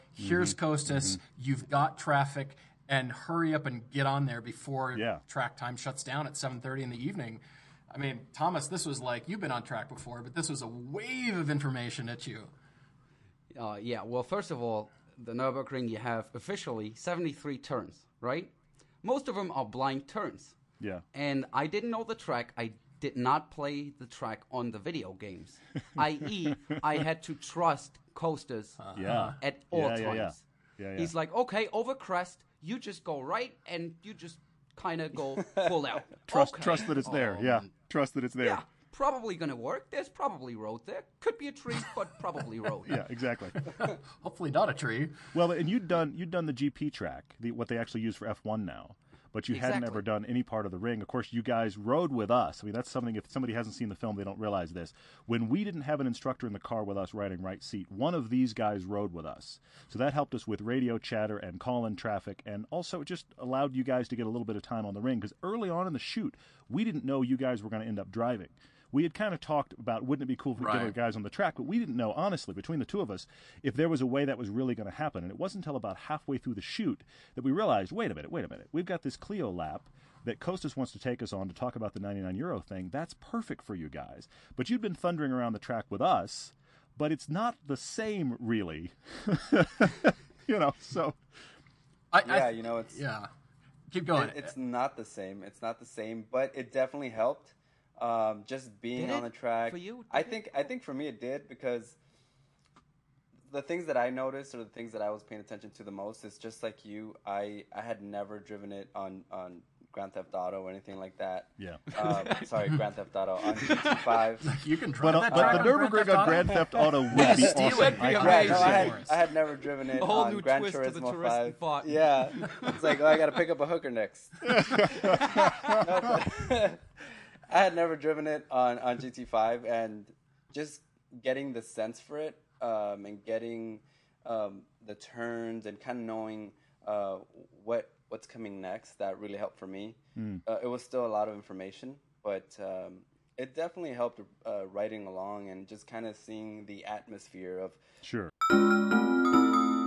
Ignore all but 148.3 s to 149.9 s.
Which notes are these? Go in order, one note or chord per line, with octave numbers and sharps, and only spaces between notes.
E6
G#3 C#4 F4 F6
F6
A3 C4 F4 F6
D#6
A3 C4 E4 E6
D#6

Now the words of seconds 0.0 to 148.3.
Here's Costas. You've got traffic, and hurry up and get on there before Yeah. track time shuts down at 7:30 in the evening. I mean, Thomas, this was like you've been on track before, but this was a wave of information at you. Uh, yeah, well, first of all, the Nürburgring, you have officially 73 turns, right? Most of them are blind turns. Yeah. And I didn't know the track. I did not play the track on the video games, i.e., I had to trust Costas Yeah. at all Yeah, times. yeah, yeah. Yeah, yeah. He's like, okay, over crest, you just go right and you just kind of go full out. Trust Okay. trust that it's there. yeah. Um, Trust that it's there. Yeah, probably gonna work. There's probably road there. Could be a tree, but probably road. Yeah, exactly. Hopefully not a tree. well, and you'd done you'd done the GP track, the, what they actually use for F1 now, but you hadn't ever done any part of the ring. Of course, you guys rode with us. I mean, that's something. If somebody hasn't seen the film, they don't realize this. When we didn't have an instructor in the car with us riding right seat, one of these guys rode with us. So that helped us with radio chatter and call-in traffic, and also it just allowed you guys to get a little bit of time on the ring because early on in the shoot, we didn't know you guys were going to end up driving. We had kind of talked about wouldn't it be cool if we Right. get our guys on the track, but we didn't know honestly between the two of us if there was a way that was really going to happen. And it wasn't until about halfway through the shoot that we realized, wait a minute, wait a minute, we've got this Clio lap that Costas wants to take us on to talk about the 99 euro thing. That's perfect for you guys. But you'd been thundering around the track with us, but it's not the same really. you know, so I, Yeah, I, you know, it's yeah. Keep going. It, it's not the same. It's not the same, but it definitely helped. Um, just being Did on the track. For you, I it? think. I think for me it did because the things that I noticed or the things that I was paying attention to the most is just like you. I I had never driven it on on Grand Theft Auto or anything like that. Yeah. Um, sorry, Grand Theft Auto on GT5. you can drive but, uh, that but the on Grand Nurburgring Theft on Auto? Grand Theft Auto would be Steal awesome. it. I Yeah, amazing. no, I had, I had never driven it A whole on new Gran twist to the Turismo Turismo 5. five. Yeah, it's like oh, I got to pick up a hooker next. No, but I had never driven it on on GT5, and just getting the sense for it, um, and getting um, the turns, and kind of knowing uh, what what's coming next, that really helped for me. Uh, it was still a lot of information, but um, it definitely helped uh, riding along and just kind of seeing the atmosphere of, Sure.